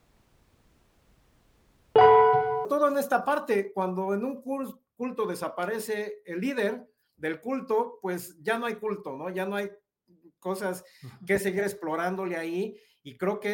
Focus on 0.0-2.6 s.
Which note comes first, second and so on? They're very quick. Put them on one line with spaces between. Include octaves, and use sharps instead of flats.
A4 F#5 B5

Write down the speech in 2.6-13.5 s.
todo en esta parte, cuando en un culto desaparece el líder del culto, pues ya no hay culto, ¿no? Ya no hay cosas que seguir explorándole ahí, y creo que